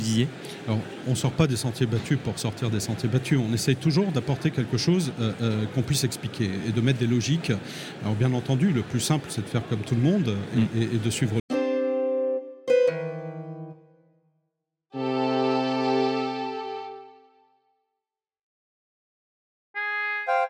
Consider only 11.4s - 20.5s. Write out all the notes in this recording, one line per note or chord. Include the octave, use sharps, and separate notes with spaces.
C4 D4 G4 C5
B4 C5
D#3 E3
C3 G4 A4
G#4
C5 F5 G5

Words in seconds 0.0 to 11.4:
disiez Alors, on ne sort pas des sentiers battus pour sortir des sentiers battus. On essaye toujours d'apporter quelque chose qu'on puisse expliquer et de mettre des logiques. Alors bien entendu, le plus simple, c'est de faire comme tout le monde et, mm. de suivre